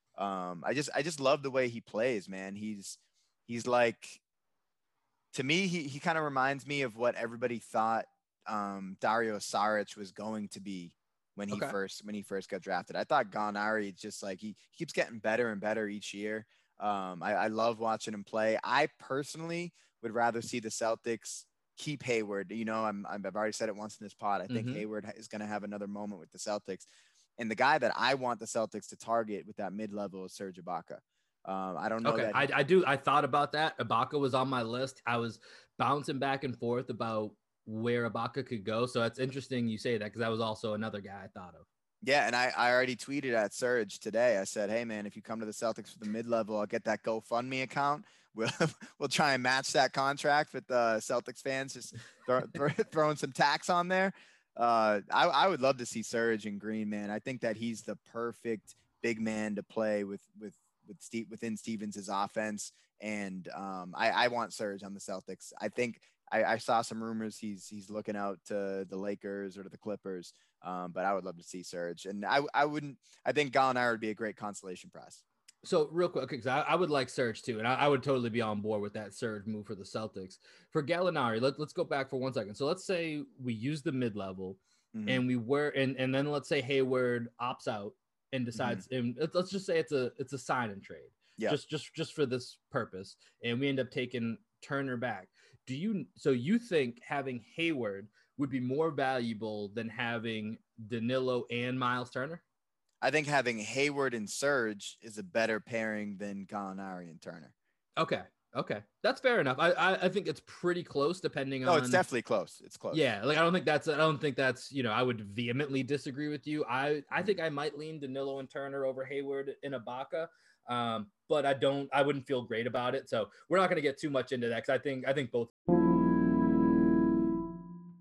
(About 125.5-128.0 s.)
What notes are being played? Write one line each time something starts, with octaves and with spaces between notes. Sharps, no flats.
D#1 F3 E4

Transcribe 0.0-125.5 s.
Um, I just I just love the way he plays, man. He's he's like to me, he he kind of reminds me of what everybody thought um, Dario Saric was going to be when he Okay. first when he first got drafted. I thought Gallinari just like he, he keeps getting better and better each year. Um, I, I love watching him play. I personally would rather see the Celtics keep Hayward. You know, I'm, I'm I've already said it once in this pod. I think Mhm. Hayward is going to have another moment with the Celtics. And the guy that I want the Celtics to target with that mid level is Serge Ibaka. Um, I don't know Okay, I, I do. I thought about that. Ibaka was on my list. I was bouncing back and forth about where Ibaka could go. So that's interesting you say that because that was also another guy I thought of. Yeah, and I, I already tweeted at Serge today. I said, "Hey man, if you come to the Celtics for the mid level, I'll get that GoFundMe account. We'll we'll try and match that contract with the Celtics fans, just throw, throw, throwing some tax on there. Uh, I, I would love to see Serge and Green, man. I think that he's the perfect big man to play with with with Steve within Stevens' offense, and um, I, I want Serge on the Celtics. I think I, I, saw some rumors he's he's looking out to the Lakers or to the Clippers, um, but I would love to see Serge, and I I wouldn't. I think Gallinari would be a great consolation prize. So real quick, because I, I, would like Serge too, and I, I, would totally be on board with that Serge move for the Celtics. For Gallinari, let, let's go back for one second. So let's say we use the mid level, mm-hmm. and we were, and and then let's say Hayward opts out and mm-hmm. decides, mm-hmm. and let's just say it's a it's a sign and trade, yeah. just just just for this purpose, and we end up taking Turner back. Do you so you think having Hayward would be more valuable than having Danilo and Miles Turner? I think having Hayward and Serge is a better pairing than Gallinari and Turner. Okay. Okay. That's fair enough. I, I, I think it's pretty close depending on Oh, it's definitely close. It's close. Yeah. Like I don't think that's I don't think that's you know, I would vehemently disagree with you. I I think I might lean Danilo and Turner over Hayward in Ibaka. Um, but I don't I wouldn't feel great about it. So we're not gonna get too much into that because I think I think both